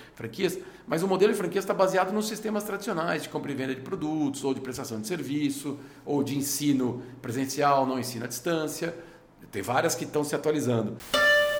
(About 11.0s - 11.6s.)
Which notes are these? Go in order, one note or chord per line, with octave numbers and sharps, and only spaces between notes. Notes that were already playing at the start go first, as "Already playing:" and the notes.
D5